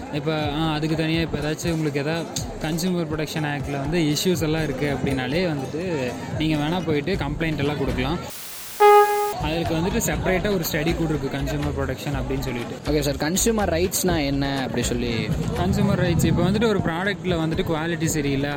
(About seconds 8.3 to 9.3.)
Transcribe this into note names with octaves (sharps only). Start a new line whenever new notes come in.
G#4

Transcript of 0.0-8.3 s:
இப்போ அதுக்கு தனியாக இப்போ ஏதாச்சும் உங்களுக்கு எதாவது கன்சூமர் ப்ரொடக்ஷன் ஆக்டில் வந்து இஷ்யூஸ் எல்லாம் இருக்குது அப்படின்னாலே வந்துட்டு நீங்கள் வேணால் போயிட்டு கம்ப்ளைண்ட் எல்லாம் கொடுக்கலாம்.